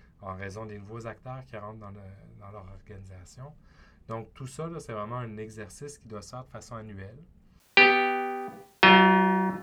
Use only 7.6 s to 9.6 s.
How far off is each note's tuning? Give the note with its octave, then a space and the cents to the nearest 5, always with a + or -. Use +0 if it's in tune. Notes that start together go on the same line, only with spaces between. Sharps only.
B3 +15 G4 +0
F#3 +40 F4 +0 D#5 +40